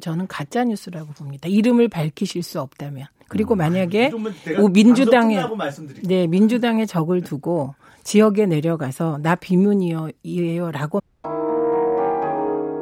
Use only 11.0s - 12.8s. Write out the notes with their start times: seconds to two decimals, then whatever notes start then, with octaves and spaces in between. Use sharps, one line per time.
11.24 D#3 E4
11.49 A#3
11.73 F#3
11.97 C#4 G4
12.22 D#3 G#4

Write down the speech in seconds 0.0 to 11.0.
저는 가짜 뉴스라고 봅니다. 이름을 밝히실 수 없다면. 그리고 만약에 그러면 내가 오, 민주당에. 네 민주당에 적을 두고 지역에 내려가서 나 비문이에요라고